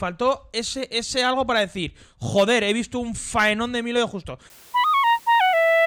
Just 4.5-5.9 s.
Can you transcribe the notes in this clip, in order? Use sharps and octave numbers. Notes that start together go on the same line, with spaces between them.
B5
D#6
C#6
A#5
A#5
F#5
E5